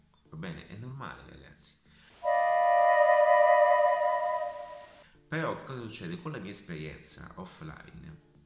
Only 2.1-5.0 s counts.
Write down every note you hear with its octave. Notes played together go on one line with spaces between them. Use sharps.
D5 D#5 F5 B5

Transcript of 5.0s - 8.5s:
Però cosa succede? Con la mia esperienza offline,